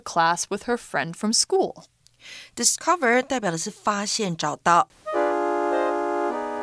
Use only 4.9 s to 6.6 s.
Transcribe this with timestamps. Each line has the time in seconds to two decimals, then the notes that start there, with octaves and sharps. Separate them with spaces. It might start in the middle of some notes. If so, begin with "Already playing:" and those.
5.07 D#5
5.13 D4 F4 G#4 B4 D5
5.71 C5 D#5
6.29 B3 D#4 G#4 B4 D5